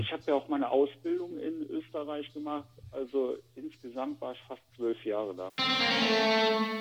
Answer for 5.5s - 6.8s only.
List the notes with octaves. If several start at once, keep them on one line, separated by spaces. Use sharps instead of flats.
C4
C4
A#3
C#4
A3